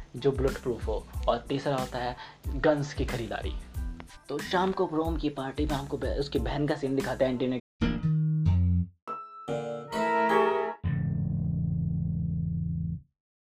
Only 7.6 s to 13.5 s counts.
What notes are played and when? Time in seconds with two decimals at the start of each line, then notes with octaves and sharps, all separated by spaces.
7.81 D1 A1 A#3 D4
8.03 D#3
8.45 F2
9.07 E6
9.48 A#2 D3
9.92 A3 E4 A#4 B4 C#5 E5 B5
10.29 G4 G#4 C#5
10.84 E1 C#2 G#2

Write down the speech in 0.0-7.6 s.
जो बुलेट प्रूफ हो। और तीसरा होता है गन्स की खरीदारी। तो शाम को रोम की पार्टी में हमको उसकी बहन का सीन दिखाते हैं एंटीनियो